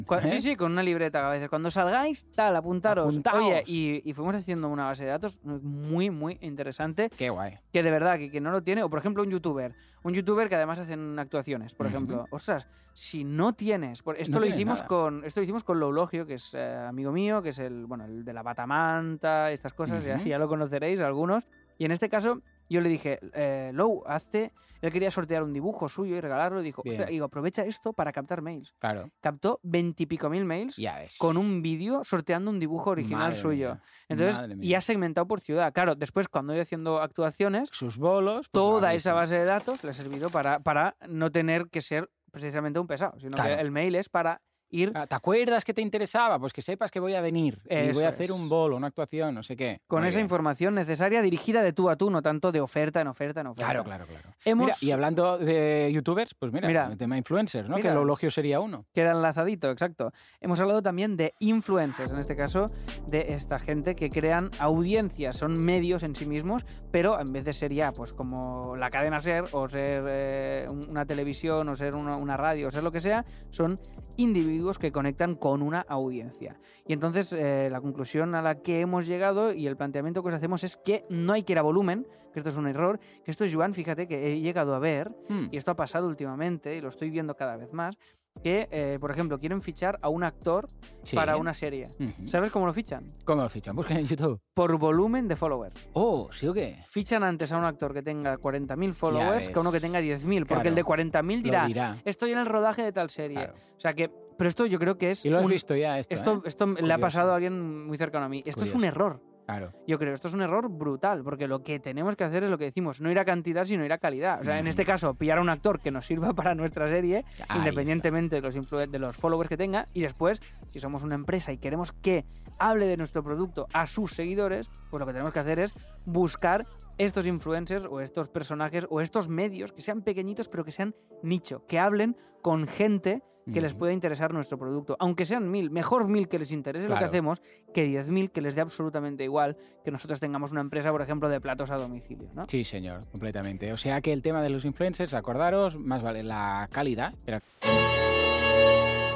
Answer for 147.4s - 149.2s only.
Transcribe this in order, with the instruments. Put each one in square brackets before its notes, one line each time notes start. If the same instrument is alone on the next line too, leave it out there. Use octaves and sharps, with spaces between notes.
[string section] D#2 A#2 A4 C#5